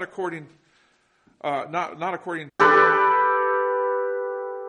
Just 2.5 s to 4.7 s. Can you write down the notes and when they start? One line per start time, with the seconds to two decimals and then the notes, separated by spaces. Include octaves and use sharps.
2.60 G4 A4 B4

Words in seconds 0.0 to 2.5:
according, uh, not, not according